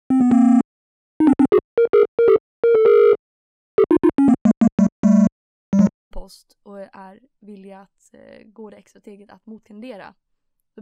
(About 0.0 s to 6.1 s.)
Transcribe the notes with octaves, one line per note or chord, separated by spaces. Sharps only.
C4
B3
A#3 C4
D#4
C4 D4
C4 D4
F#4 G#4
A#4
G#4 A#4
A#4
G4 A4
A#4
A4
G#4 A#4
G4 A4
D#4 F4
D#4 F4
C#4
A#3 C4
G#3 A#3
G#3 A#3
G3 A3
G3 A3
G3
F#3 G#3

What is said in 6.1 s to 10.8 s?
post och är villiga att eh, gå det extra steget att motkandidera. Då